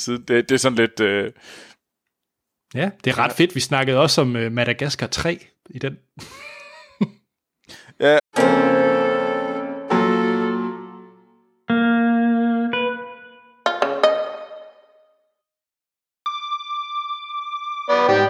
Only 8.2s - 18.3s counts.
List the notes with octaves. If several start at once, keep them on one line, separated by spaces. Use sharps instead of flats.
F2 C#3 A#3 C#4 A4 C5
A#2 F#3 A4
A#3
B4
F4
C#3
D#5
D6
B3 D5
G#2 G4 D5 G5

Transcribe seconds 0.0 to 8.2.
siden. Det, det er sådan lidt... Øh, Ja, det er ret fedt. Vi snakkede også om øh, Madagaskar 3 i den. ja,